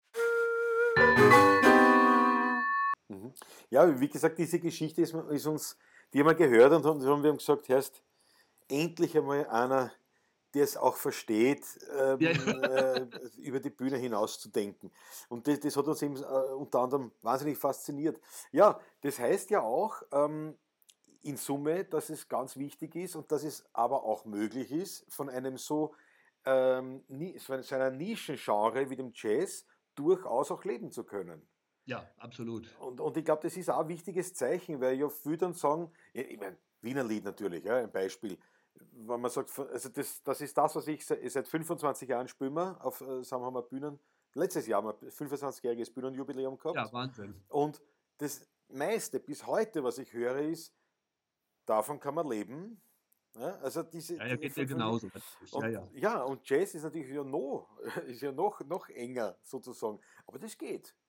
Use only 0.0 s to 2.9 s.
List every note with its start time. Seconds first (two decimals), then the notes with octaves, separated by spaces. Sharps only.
0.16 A#4
0.96 D#2 B4 A6
1.16 G#2 B2 G#4
1.31 G2 B4 G#5 C#6 B6
1.62 B3 C4 D#4 G4